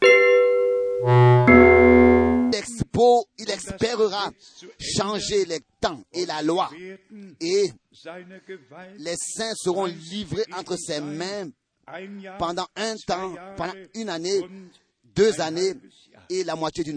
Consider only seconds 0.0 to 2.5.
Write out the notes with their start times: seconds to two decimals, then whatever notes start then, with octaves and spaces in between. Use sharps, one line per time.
0.02 G4 B4 C7
1.02 B2
1.47 E2 B3 F#4 B4 C7